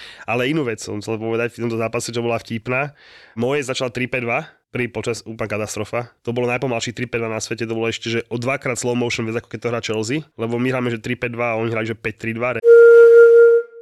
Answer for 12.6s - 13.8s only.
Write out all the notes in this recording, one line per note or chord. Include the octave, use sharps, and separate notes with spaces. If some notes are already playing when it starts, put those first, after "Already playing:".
A#4